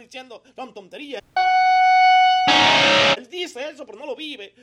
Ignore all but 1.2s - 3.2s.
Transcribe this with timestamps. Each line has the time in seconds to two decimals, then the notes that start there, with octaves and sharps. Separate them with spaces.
1.37 F#5
2.48 C#4 D#4